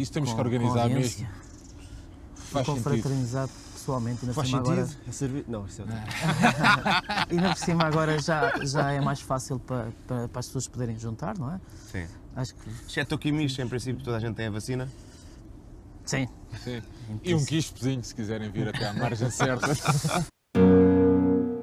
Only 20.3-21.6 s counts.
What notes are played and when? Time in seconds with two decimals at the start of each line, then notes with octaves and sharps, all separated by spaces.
20.55 F#2 B2 A#3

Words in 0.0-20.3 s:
Isso temos Com- que organizar mesmo. Faz com sentido. fraternizar pessoalmente. Ainda Faz sentido? agora, É servir? Não, isso é outro. ainda por cima agora já, já é mais fácil para, para, para as pessoas poderem juntar, não é? Sim. Acho que Exceto o Quimish, em princípio toda a gente tem a vacina. sim. Sim. E um quispezinho, se quiserem vir até à margem certa.